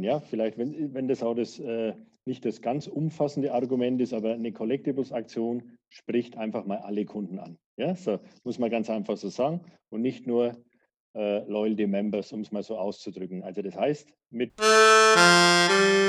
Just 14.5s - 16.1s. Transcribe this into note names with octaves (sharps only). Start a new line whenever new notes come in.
A3
F3
G3